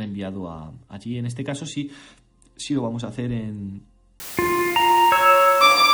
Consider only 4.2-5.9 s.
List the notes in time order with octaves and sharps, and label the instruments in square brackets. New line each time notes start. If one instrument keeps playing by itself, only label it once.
[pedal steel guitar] F4
A#5
C#5 E6
[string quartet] D6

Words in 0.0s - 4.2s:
enviado allí. En este caso sí sí lo vamos a hacer en,